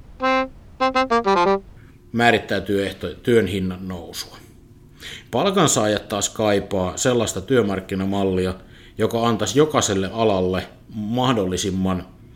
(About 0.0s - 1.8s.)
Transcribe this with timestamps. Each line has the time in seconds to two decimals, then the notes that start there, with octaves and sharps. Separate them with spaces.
0.22 C4
0.81 C4
0.96 C4
1.11 A#3
1.26 G3
1.36 F3
1.46 G3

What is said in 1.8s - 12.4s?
määrittää työehto, työn hinnan nousua. Palkansaajat taas kaipaa sellaista työmarkkinamallia, joka antaisi jokaiselle alalle mahdollisimman